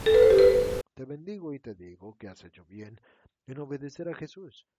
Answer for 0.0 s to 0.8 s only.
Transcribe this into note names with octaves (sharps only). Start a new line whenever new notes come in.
A4
B4
C5
G4
B4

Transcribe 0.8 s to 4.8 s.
Te bendigo y te digo que has hecho bien en obedecer a Jesús.